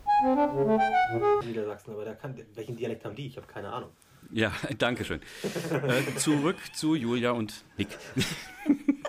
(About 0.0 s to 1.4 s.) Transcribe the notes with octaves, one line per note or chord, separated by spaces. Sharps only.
G#5
C4
D4
C#3
A3
G5
F#5
A#2
G#4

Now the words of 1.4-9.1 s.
in Niedersachsen, aber da kann, welchen Dialekt haben die? Ich habe keine Ahnung. ja, danke schön. äh, zurück zu Julia und Nick.